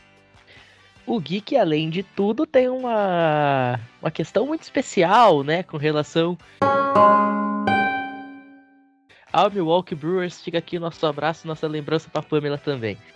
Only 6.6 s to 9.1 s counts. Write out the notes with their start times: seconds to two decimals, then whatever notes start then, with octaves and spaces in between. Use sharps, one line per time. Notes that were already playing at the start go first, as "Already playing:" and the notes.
6.62 C#4
6.95 G#3
7.67 G5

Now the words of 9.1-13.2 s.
ao Milwaukee Brewers. Fica aqui nosso abraço, nossa lembrança para Pamela também.